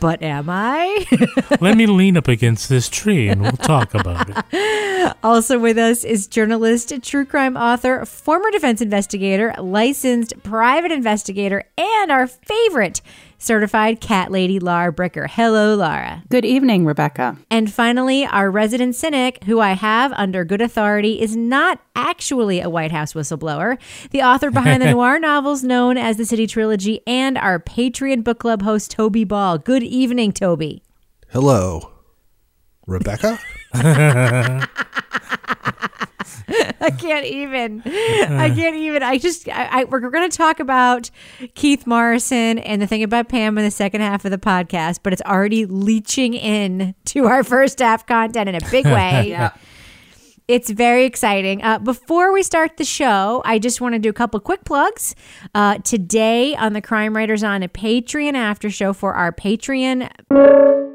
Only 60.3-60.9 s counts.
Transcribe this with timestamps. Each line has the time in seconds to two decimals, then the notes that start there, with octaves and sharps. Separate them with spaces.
60.31 C#4
60.36 C#5
60.40 D5
60.45 A4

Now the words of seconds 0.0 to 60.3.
But am I? Let me lean up against this tree and we'll talk about it. Also with us is journalist, true crime author, former defense investigator, licensed private investigator, and our favorite certified cat lady, Laura Bricker. Hello, Laura. Good evening, Rebecca. And finally, our resident cynic, who I have under good authority, is not actually a White House whistleblower, the author behind the noir novels known as the City Trilogy, and our Patreon book club host, Toby Ball. Good evening, Toby. Hello, Rebecca. I can't even. I can't even. I just. I, I we're going to talk about Keith Morrison and the thing about Pam in the second half of the podcast, but it's already leaching in to our first half content in a big way. Yeah. It's very exciting. Uh, before we start the show, I just want to do a couple quick plugs. Uh, today on the Crime Writers on a Patreon after show for our Patreon